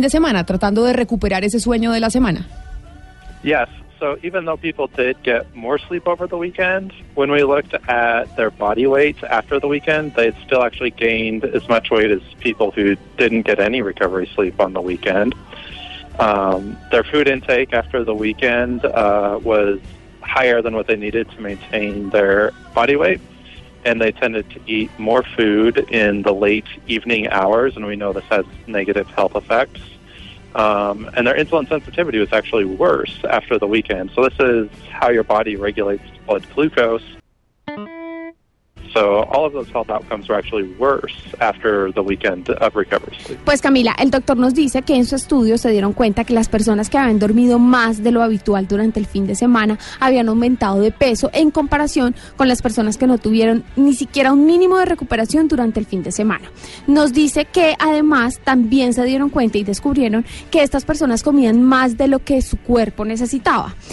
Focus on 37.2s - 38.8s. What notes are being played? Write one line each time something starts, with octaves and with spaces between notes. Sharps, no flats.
D4
G#3
E4